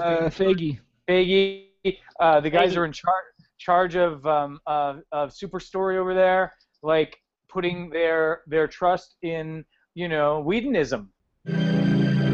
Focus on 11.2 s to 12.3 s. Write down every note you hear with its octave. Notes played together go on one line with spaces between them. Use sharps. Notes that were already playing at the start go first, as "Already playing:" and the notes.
C#3 E3 G3 G6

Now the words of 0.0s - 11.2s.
Uh, Faggy. Faggy. Uh, the guys Feige. are in charge charge of um, uh, of Super Story over there, like putting their their trust in you know Whedonism.